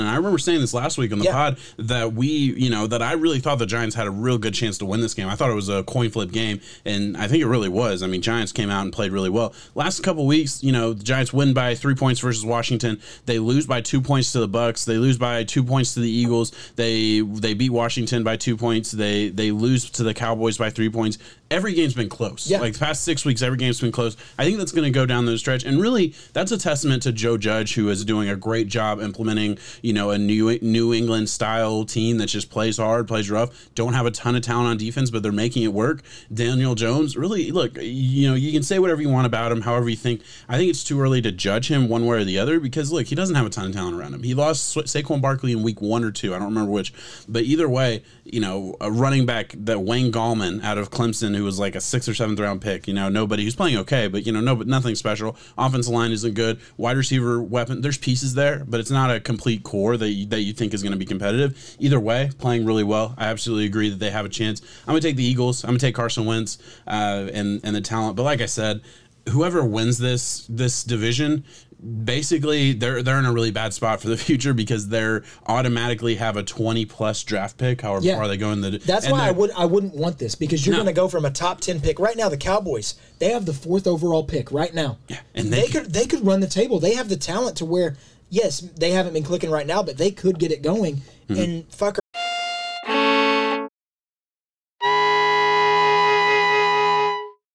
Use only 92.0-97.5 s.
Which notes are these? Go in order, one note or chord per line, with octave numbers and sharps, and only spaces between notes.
F5
A3 C#4
G#4 B5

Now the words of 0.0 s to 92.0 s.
And I remember saying this last week on the Yeah. pod that we, you know, that I really thought the Giants had a real good chance to win this game. I thought it was a coin flip game, and I think it really was. I mean, Giants came out and played really well. Last couple weeks, you know, the Giants win by three points versus Washington. They lose by two points to the Bucks. They lose by two points to the Eagles. They they beat Washington by two points. They they lose to the Cowboys by three points. Every game's been close. Yeah. Like the past six weeks, every game's been close. I think that's going to go down the stretch, and really, that's a testament to Joe Judge, who is doing a great job implementing, you know, a new New England style team that just plays hard, plays rough. Don't have a ton of talent on defense, but they're making it work. Daniel Jones, really, look, you know, you can say whatever you want about him, however you think. I think it's too early to judge him one way or the other because look, he doesn't have a ton of talent around him. He lost Sa- Saquon Barkley in week one or two. I don't remember which, but either way, you know, a running back that Wayne Gallman out of Clemson, who was like a sixth or seventh round pick. You know, nobody who's playing okay, but you know, no, but nothing special. Offensive line isn't good. Wide receiver weapon, there's pieces there, but it's not a complete core that you, that you think is going to be competitive. Either way, playing really well. I absolutely agree that they have a chance. I'm gonna take the Eagles. I'm gonna take Carson Wentz uh, and and the talent. But like I said, whoever wins this this division basically they're they're in a really bad spot for the future because they're automatically have a 20 plus draft pick however Yeah. far they go in the That's why I would I wouldn't want this because you're No. going to go from a top ten pick right now. The Cowboys they have the fourth overall pick right now. Yeah, and they, they could they could run the table. They have the talent to where yes they haven't been clicking right now, but they could get it going and fuck